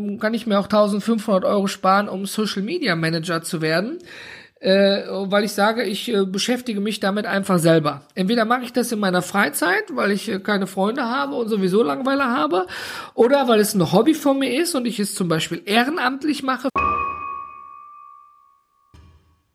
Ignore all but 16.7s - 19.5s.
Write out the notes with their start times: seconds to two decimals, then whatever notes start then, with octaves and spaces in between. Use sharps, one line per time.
16.76 C#6 D6 D#7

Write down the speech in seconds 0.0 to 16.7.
kann ich mir auch 1500 Euro sparen, um Social Media Manager zu werden äh, weil ich sage, ich äh, beschäftige mich damit einfach selber. Entweder mache ich das in meiner Freizeit, weil ich äh, keine Freunde habe und sowieso Langweile habe, oder weil es ein Hobby von mir ist und ich es zum Beispiel ehrenamtlich mache